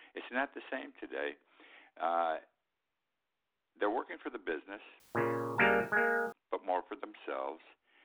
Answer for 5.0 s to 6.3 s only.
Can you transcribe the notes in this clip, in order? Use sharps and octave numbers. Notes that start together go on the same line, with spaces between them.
A#2 C#3
C#2 G3 G#3 A#3 A#4 A5
G#3 A#3